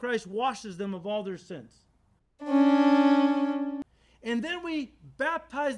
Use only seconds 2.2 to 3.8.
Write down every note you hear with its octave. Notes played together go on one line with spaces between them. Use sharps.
C#4 D4